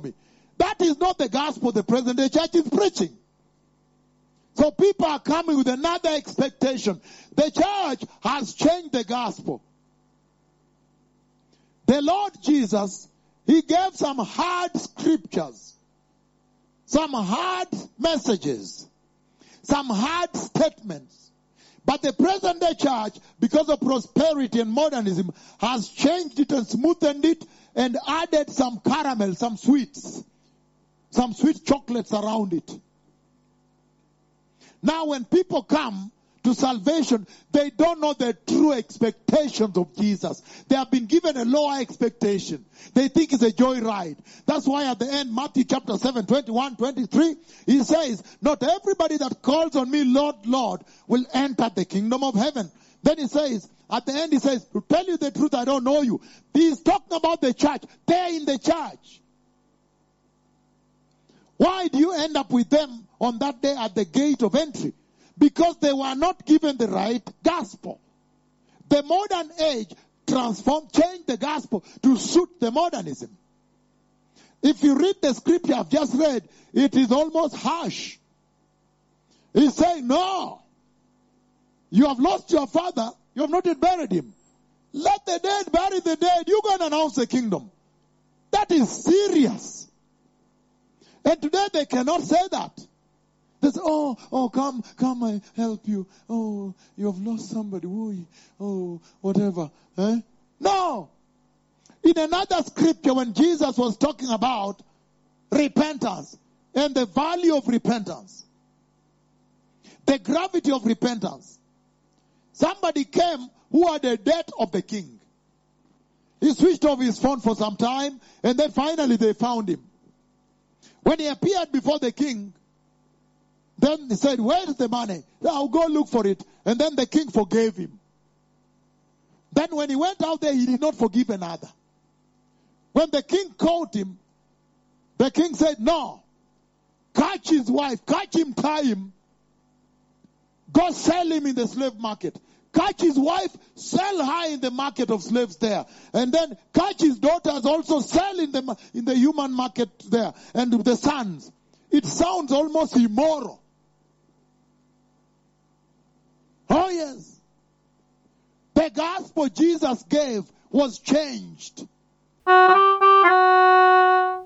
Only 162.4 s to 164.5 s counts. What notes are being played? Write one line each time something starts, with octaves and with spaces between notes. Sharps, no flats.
F#4
F#4
G4
G4
F4
F#4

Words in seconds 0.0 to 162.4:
me. That is not the gospel the present day church is preaching. So people are coming with another expectation. The church has changed the gospel. The Lord Jesus, He gave some hard scriptures, some hard messages, some hard statements. But the present day church, because of prosperity and modernism, has changed it and smoothened it and added some caramel, some sweets, some sweet chocolates around it. Now when people come to salvation, they don't know the true expectations of Jesus. They have been given a lower expectation. They think it's a joyride. That's why at the end, Matthew chapter 7, 21, 23, he says, not everybody that calls on me, Lord, Lord, will enter the kingdom of heaven. Then he says, at the end he says, to tell you the truth, I don't know you. He's talking about the church. They're in the church. Why do you end up with them on that day at the gate of entry? Because they were not given the right gospel. The modern age transformed, changed the gospel to suit the modernism. If you read the scripture I've just read, it is almost harsh. He's saying, no, you have lost your father, you have not yet buried him. Let the dead bury the dead. You go and announce the kingdom. That is serious. And today they cannot say that. Say, oh, oh, come, come, I help you. Oh, you have lost somebody. Oh, oh whatever. Eh? No. In another scripture, when Jesus was talking about repentance and the value of repentance, the gravity of repentance, somebody came who had a debt of the king. He switched off his phone for some time and then finally they found him. When he appeared before the king, then he said, Where's the money? I'll go look for it. And then the king forgave him. Then when he went out there, he did not forgive another. When the king caught him, the king said, No, catch his wife, catch him, tie him, go sell him in the slave market catch his wife, sell her in the market of slaves there. And then catch his daughters also sell in the, in the human market there. And the sons. It sounds almost immoral. Oh yes. The gospel Jesus gave was changed.